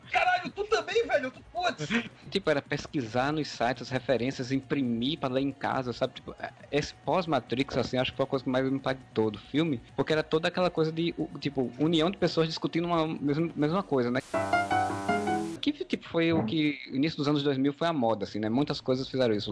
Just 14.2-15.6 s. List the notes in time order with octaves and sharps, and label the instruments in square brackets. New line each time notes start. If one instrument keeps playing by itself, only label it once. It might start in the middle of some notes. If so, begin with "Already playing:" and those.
[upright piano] G2 E5
G2 F5
G2 F#5
G2
G#3 F5
E3 F#5